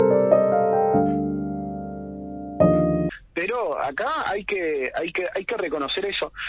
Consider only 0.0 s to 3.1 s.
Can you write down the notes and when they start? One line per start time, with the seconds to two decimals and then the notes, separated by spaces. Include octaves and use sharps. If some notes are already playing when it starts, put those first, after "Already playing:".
Already playing: C3 G3 A4 A#4 C5
0.11 D5
0.31 D#5
0.52 F5
0.73 G5
0.93 D2 D3 G3 F5
2.60 D#2 D3 F3 D#5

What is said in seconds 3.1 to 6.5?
pero acá hay que hay que hay que reconocer eso.